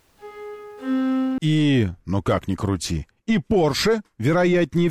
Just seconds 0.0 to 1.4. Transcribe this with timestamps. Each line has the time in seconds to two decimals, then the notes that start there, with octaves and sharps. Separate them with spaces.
0.19 G#4
0.79 C4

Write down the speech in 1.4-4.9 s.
и, ну как ни крути, и Porsche, вероятнее